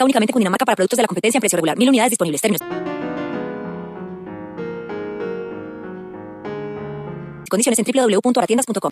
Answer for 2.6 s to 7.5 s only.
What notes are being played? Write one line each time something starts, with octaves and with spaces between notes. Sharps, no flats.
F4
F3 D#4 F#4
D4 F4
F2 B3 D#4
D4 F4
F3 G#3 B3
F2
F#3
G#2
F3 A#3
G#2 G#3
F#3 A#3
G#2
F#3
G#2
D3 G#3
D2
F3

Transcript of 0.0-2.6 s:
únicamente con Dinamarca para productos de la competencia en precio regular. Mil unidades disponibles. Términos